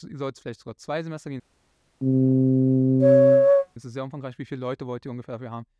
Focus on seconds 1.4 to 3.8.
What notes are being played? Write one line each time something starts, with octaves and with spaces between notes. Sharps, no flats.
C3
C#5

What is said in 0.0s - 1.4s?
Soll es vielleicht sogar zwei Semester gehen?